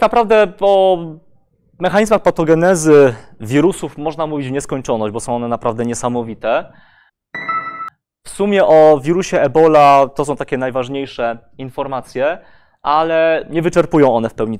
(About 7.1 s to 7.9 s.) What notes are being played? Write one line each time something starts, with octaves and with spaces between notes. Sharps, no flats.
B6
C7
E6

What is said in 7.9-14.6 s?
W sumie o wirusie Ebola to są takie najważniejsze informacje, ale nie wyczerpują one w pełni